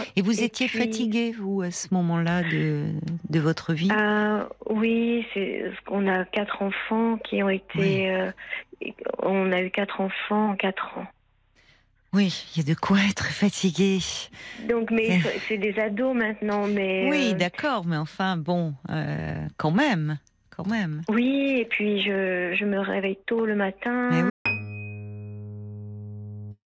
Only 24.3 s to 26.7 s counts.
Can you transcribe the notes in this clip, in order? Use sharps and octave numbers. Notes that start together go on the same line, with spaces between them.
G#2 D#7